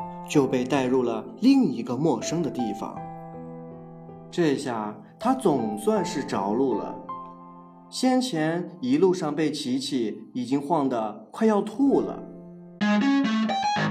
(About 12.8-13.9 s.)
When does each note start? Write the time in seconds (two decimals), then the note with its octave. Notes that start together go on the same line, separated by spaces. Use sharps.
12.82 G#3
13.02 C#4
13.25 A3
13.50 G5
13.64 G#5
13.76 G#2 D#3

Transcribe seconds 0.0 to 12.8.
就被带入了另一个陌生的地方。这下他总算是着陆了。先前一路上被琪琪已经晃得快要吐了，